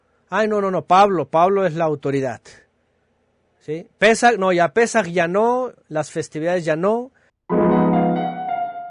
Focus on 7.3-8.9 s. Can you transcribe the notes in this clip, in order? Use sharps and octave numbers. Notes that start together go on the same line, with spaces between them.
F3 G#3 B3 D#4 B5
F#5
F5
F#5
F5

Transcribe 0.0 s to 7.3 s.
ay, no, no, no, Pablo, Pablo es la autoridad. ¿Sí? Pesach, no, ya Pesach ya no, las festividades ya no,